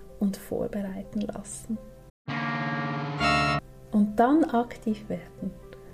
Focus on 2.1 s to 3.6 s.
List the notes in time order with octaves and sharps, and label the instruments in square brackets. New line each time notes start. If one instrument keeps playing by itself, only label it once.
[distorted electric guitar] D3 C#4 [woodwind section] A#3
[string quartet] D2 D#5 E6 [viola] F5 [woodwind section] C#6